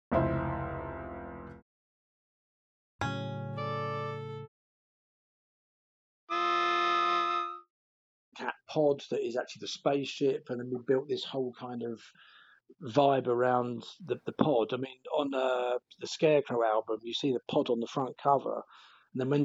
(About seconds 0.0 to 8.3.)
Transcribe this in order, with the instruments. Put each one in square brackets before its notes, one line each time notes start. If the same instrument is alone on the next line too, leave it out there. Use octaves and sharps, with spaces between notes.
[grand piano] F1 C#2 E4 C5
[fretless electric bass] A2 C#3 F#3 [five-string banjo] C#4
[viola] A4 [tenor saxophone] D5
[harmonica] F4 D#6 E6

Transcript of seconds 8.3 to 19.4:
cat pod that is actually the spaceship, and then we built this whole kind of vibe around the, the pod. I mean, on uh, the Scarecrow album, you see the pod on the front cover, and then when